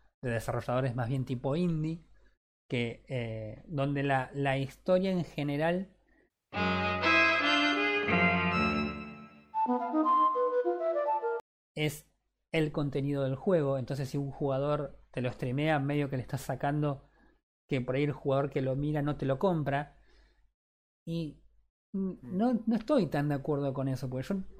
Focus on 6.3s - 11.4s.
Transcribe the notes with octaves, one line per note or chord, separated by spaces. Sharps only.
F#2 G#3 D#5
E4 C5 E5 D#6
D4 F4 E6 G6
G#4
F#2 F3
D2 E6
A5
B3
F5
D#4
C6
B4
B4
F4
E5
D5
A5
A#4